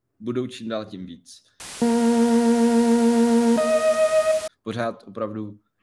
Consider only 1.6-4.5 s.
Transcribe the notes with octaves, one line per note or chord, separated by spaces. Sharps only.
A#3
D#5